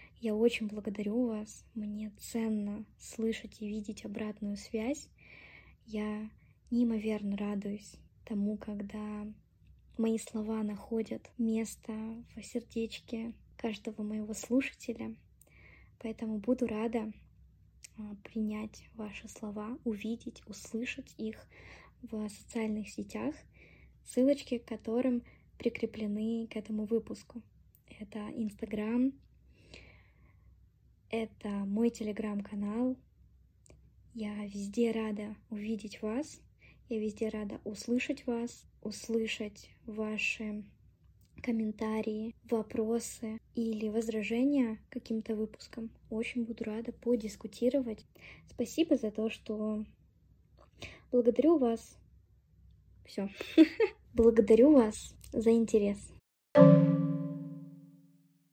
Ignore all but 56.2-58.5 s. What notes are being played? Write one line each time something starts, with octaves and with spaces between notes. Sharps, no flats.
D#3 F3 F#3 C#4 C5 D5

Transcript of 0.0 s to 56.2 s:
Я очень благодарю вас. Мне ценно слышать и видеть обратную связь. Я неимоверно радуюсь тому, когда мои слова находят место в сердечке каждого моего слушателя. Поэтому буду рада а, принять ваши слова, увидеть, услышать их в социальных сетях, ссылочки к которым прикреплены к этому выпуску. Это Инстаграм, это мой телеграм-канал. Я везде рада увидеть вас. Я везде рада услышать вас, услышать ваши комментарии, вопросы или возражения каким-то выпускам. Очень буду рада подискутировать. Спасибо за то, что благодарю вас. Все. Благодарю вас за интерес.